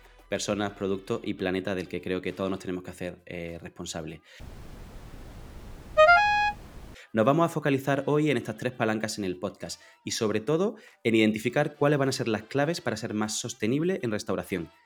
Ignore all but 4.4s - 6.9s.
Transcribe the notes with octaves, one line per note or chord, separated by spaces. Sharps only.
D#5
F5
G#5